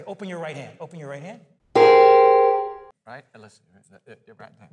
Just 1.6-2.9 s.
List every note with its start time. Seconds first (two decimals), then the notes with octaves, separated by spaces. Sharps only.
1.75 G4 G#4 A#4 C5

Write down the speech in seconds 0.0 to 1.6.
okay. Open your right hand. Open your right hand.